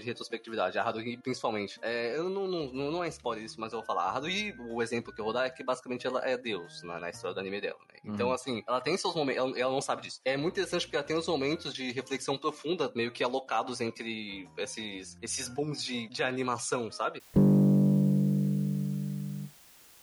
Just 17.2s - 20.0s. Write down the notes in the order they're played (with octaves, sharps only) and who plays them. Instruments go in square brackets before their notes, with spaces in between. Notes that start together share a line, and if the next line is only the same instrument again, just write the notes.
[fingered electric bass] D3 G3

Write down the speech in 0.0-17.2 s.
De retrospectividade. A Haruhi, principalmente. É, eu não, não, não, não é spoiler isso, mas eu vou falar. A Haruhi, o exemplo que eu vou dar é que basicamente ela é Deus na, na história do anime dela, né? Então, assim, ela tem seus momentos, ela, ela não sabe disso. É muito interessante porque ela tem os momentos de reflexão profunda, meio que alocados entre esses, esses booms de, de animação, sabe?